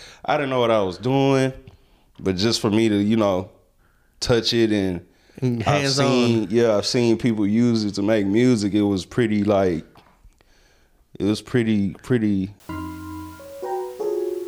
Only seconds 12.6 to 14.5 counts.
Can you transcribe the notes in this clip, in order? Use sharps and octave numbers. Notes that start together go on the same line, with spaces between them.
F2 D#4 B5 C6 F6
C#5
F#4 B4 G5 A#5
F4 F#4 G#4 A4 C#5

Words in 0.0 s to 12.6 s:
I didn't know what I was doing, but just for me to, you know, touch it and And I've hands seen, on. yeah, I've seen people use it to make music. It was pretty like, it was pretty, pretty.